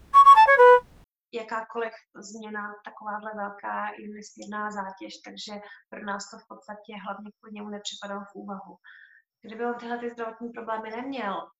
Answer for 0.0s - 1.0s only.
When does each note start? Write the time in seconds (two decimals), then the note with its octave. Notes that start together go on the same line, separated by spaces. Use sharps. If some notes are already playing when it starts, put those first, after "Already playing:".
0.13 C#6
0.24 C#6
0.35 A5
0.47 C#5
0.58 B4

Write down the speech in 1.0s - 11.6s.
jakákoliv změna takováhle velká je nesmírná zátěž, takže pro nás to v podstatě hlavně kvůli němu nepřipadalo v úvahu. Kdyby on tyhle ty zdravotní problémy neměl,